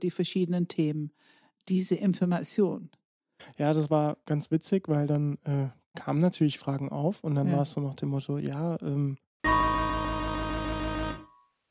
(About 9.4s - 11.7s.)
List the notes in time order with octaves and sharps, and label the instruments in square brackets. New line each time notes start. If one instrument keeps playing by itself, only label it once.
[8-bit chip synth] G#1 D#4 [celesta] B5 C#6 A#6